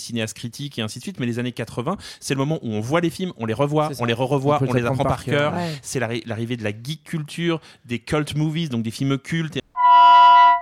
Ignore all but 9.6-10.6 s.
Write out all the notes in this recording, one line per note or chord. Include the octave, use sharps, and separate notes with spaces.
F5 B5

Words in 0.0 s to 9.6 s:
cinéastes critiques et ainsi de suite, mais les années 80, c'est le moment où on voit les films, on les revoit, on les re-revoit, On les apprend par cœur. Ouais. C'est l'arri- l'arrivée de la geek culture, des cult movies, donc des films cultes et